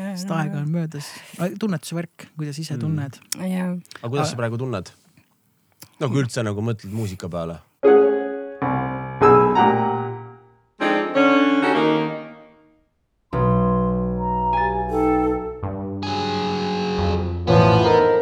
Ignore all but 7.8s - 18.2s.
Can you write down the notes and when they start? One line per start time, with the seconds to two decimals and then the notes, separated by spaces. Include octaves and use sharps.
7.83 C#4 G#4 C#5 F#5
8.62 C2
9.21 B1 G#4 G#5 E6
9.55 A#2 G4 F#5 A#5
10.80 F3 G#3 C4 D4 D#4 A4
11.15 D3 C#4
11.62 C#4 D#4 F#4 G4 A4 C#5
11.75 D#3 A#3 D#4
13.33 B1 F#3 C6
14.18 A#5
14.53 G4 G#5 A6
14.90 D#4 A4 G5
15.63 G2
16.03 F#3 G#4
16.98 F2
17.48 A1 E3 F3 B3 C#5
17.83 D#4 A4 A#4 C5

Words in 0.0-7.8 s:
sest aega on möödas. tunnetuse värk, kuidas ise mm. tunned. aga kuidas sa praegu tunned? no kui üldse nagu mõtled muusika peale